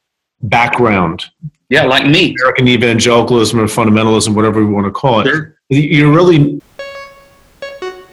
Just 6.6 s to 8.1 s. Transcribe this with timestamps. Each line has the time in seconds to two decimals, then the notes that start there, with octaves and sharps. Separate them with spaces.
6.79 C#5
7.62 C#5
7.82 F#4